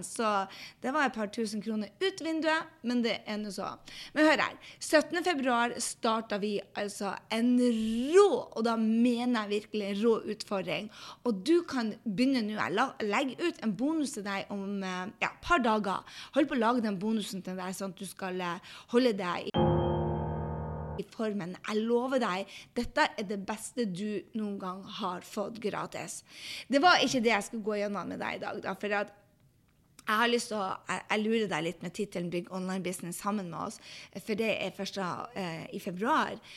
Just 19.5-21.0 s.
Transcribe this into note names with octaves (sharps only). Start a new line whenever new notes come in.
D#1 F2 A2 F3 G#5 G7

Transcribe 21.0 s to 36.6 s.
i formen. Jeg lover deg, dette er det beste du noen gang har fått gratis. Det var ikke det jeg skulle gå gjennom med deg i dag. Da, for at jeg har lyst til å, jeg, lurer deg litt med tittelen 'Bygg online business sammen med oss', for det er først eh, i februar.